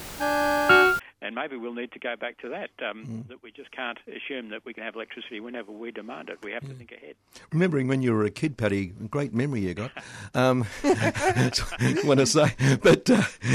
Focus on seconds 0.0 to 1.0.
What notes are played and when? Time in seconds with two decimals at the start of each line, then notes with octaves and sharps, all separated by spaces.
0.20 D4 G#5 G6
0.70 F#4 F6